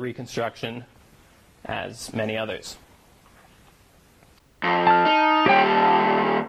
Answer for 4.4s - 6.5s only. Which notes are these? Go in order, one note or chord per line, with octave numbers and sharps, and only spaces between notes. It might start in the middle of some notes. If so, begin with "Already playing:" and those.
F2
A5 F6
D#4
D#2 G3 G4 C#5 G5
A5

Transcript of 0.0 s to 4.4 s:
reconstruction as many others.